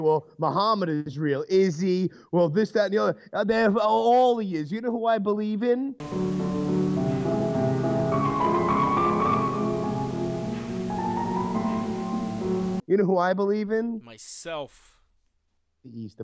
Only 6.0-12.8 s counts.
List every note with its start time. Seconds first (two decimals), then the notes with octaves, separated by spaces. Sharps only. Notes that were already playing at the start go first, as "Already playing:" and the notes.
Already playing: D3
6.12 F#3
6.40 D3
6.68 F#3
6.97 C3
7.25 E3 G#3
7.54 C3
7.83 E3 G#3
8.11 C#3 C#6
8.25 C6
8.40 F3 G#3 B5
8.54 C6
8.69 C#3 C#6
8.83 B5
8.97 F3 G#3 D6
9.20 C#6
9.25 C3 D6
9.54 G#3
9.59 F3
9.84 C3 G#5
10.12 F3 G#3
10.40 A#2
10.69 F#3
10.90 G#5
10.97 A#2 A5
11.17 A#5
11.27 F#3
11.36 B5
11.55 A2 C6
11.83 F#3
12.12 A2
12.41 F#3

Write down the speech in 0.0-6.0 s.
Well, Muhammad is real. Is he? Well, this, that, and the other. Uh, they're- all he is. You know who I believe in?